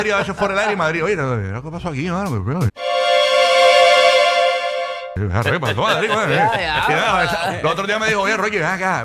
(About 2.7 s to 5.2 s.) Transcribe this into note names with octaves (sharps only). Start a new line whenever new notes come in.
C5 D5 F5 C#6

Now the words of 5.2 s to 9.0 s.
¿Qué pasó Madrid? El otro día me dijo, oye, Rocky, ven acá.